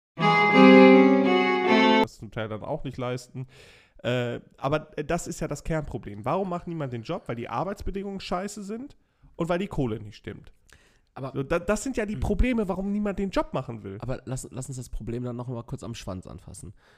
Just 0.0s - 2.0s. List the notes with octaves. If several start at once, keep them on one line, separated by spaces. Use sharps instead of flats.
E3 G#3 G#4
G3 C4 G#4
C#4
F#4 G#4
A3 C4 A4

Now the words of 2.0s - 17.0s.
das zum Teil dann auch nicht leisten. Äh, aber das ist ja das Kernproblem. Warum macht niemand den Job? Weil die Arbeitsbedingungen scheiße sind und weil die Kohle nicht stimmt. Aber, So, da, das sind ja die Probleme, warum niemand den Job machen will. aber lass, lass uns das Problem dann noch mal kurz am Schwanz anfassen